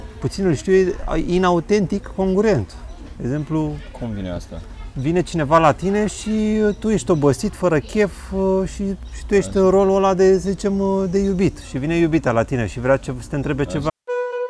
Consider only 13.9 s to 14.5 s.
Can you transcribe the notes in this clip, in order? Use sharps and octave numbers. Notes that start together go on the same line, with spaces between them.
B4
B4